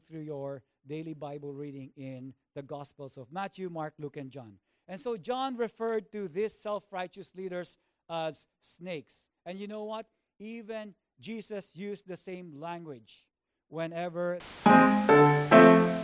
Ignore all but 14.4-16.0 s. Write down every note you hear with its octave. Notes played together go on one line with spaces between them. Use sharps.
G#3 C4 G#5
D3 A4
F3 A3 C4 E5